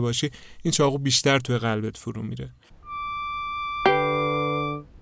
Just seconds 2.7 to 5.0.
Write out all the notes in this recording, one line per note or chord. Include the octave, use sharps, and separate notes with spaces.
D6
D3 G4 B4 C7